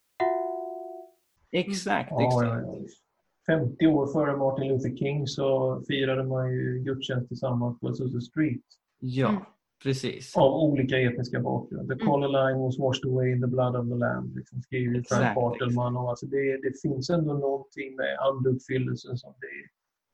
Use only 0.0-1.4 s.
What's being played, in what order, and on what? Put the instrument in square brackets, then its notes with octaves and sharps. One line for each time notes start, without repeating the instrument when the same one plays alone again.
[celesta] F4 F#4 E5 F#5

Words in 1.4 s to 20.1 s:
Exakt, Ja, exakt. ja, ja. 50 år före Martin Luther King så firade man ju gudstjänst tillsammans på Azusa Street. Ja, Mm. precis. Av olika etniska bakgrunder. The Mm. color line was washed away in the blood of the lamb. Liksom skriver Frank Bartelman. Och alltså det, det finns ändå någonting med andeuppfyllelsen som det är.